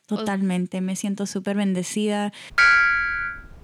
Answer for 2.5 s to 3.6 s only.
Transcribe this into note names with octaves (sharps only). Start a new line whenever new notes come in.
F6 F#6 G#6 B6 C#7 D7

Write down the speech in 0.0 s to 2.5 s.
¿O- Totalmente, me siento súper bendecida,